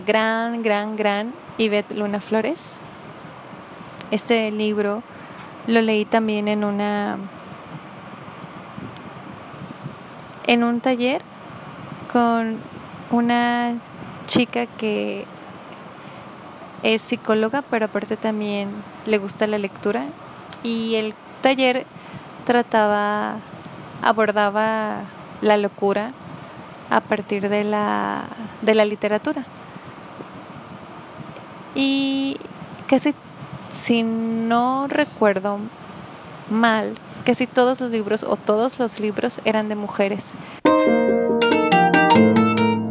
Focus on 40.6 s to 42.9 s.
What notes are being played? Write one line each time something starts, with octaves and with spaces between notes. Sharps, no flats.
D#4 C5
A#3
A#3
A#3
A#4
D#4 A4
F3 G4
D#4 G4
A#4
A2 C5
A2 A4
A2 A#4